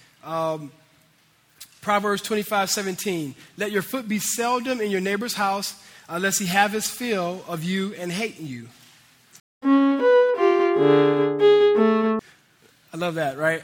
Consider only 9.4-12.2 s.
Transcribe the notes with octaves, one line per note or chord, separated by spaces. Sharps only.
C#4
B4
F4 G4
D3 G#4
G#4
A3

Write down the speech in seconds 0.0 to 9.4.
Um, Proverbs 25, 17, let your foot be seldom in your neighbor's house, unless he have his fill of you and hating you.